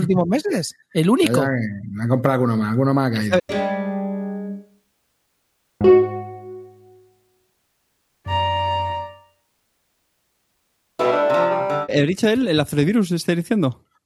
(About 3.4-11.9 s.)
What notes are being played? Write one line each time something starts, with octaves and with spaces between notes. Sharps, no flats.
G3 G#3 D4
G#2 F#4
F#2 D5 A#5
B2 G3 A3 E4
D4
C3 F3
G3
D3